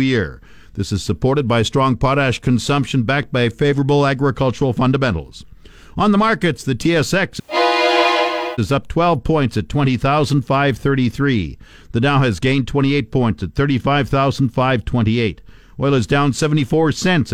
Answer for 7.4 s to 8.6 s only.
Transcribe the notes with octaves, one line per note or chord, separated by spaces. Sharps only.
E4 F4 B4 D#5 F5 G#5